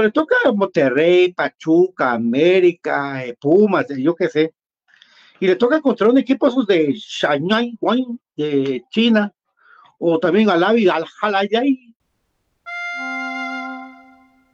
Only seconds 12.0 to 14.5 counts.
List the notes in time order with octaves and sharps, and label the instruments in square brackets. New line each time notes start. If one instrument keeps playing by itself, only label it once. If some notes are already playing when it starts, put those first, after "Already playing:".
[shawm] F5
[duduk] C4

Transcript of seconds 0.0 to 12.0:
le toca a Monterrey, Pachuca, América, Pumas, yo qué sé, y le toca contra un equipo esos de Shanghai, de China, o también al Avi, al Halayay,